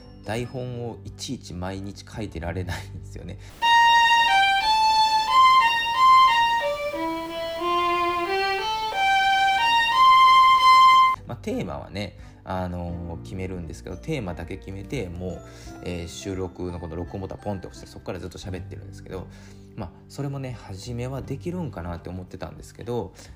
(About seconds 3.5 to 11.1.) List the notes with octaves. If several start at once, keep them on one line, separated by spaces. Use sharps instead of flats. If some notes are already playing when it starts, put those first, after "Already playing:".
A#5
G5
A5
C6
A#5
C6
A#5
D5
E4
E4
F4
G4
A4
G5
A#5
C6
C6